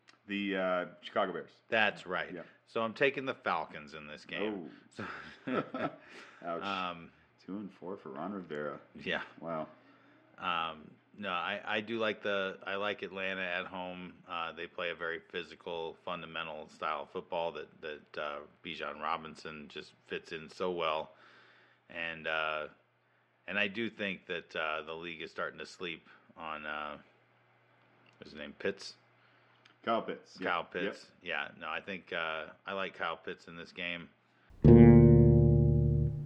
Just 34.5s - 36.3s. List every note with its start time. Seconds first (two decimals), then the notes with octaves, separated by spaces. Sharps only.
34.64 D2 A#2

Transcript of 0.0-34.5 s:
The uh, Chicago Bears. That's right. Yeah. So I'm taking the Falcons in this game. So, Ouch. um, Two and four for Ron Rivera. yeah. Wow. Um, no, I, I do like the I like Atlanta at home. Uh, they play a very physical, fundamental style of football that that uh, Bijan Robinson just fits in so well, and uh, and I do think that uh, the league is starting to sleep on uh, what's his name Pitts. Kyle Pitts. Yep. Kyle Pitts. Yeah, no, I think uh, I like Kyle Pitts in this game.